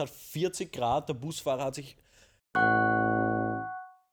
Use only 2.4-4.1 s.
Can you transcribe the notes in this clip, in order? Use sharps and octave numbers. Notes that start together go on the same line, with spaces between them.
A1 F#5 C#6 F#6